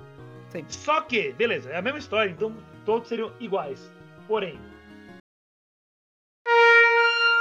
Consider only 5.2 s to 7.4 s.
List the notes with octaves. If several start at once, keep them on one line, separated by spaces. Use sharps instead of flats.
A#4
F6